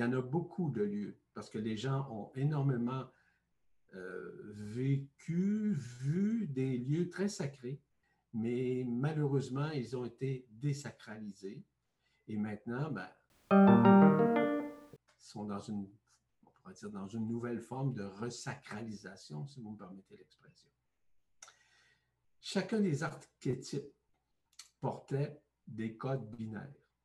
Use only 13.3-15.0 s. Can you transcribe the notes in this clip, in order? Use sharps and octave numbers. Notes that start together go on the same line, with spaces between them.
G3 D#5
A#2 A5
G3 A#5
D#3
A#3
D4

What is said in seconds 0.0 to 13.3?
y en a beaucoup de lieux parce que les gens ont énormément euh, vécu, vu des lieux très sacrés mais malheureusement, ils ont été désacralisés Et maintenant, ben,